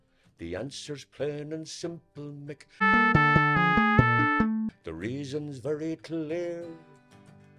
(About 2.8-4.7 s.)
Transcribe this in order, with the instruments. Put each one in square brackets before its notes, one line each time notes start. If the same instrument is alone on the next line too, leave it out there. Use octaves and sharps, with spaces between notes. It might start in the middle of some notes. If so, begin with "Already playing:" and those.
Already playing: [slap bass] G3 [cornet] A4
[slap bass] A#3
[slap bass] D3 [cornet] A4
[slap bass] D3
[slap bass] F3 [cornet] G#4
[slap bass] A3
[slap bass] A#2 [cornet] A4
[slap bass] D4
A3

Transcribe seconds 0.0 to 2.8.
The answer's plain and simple, Mick.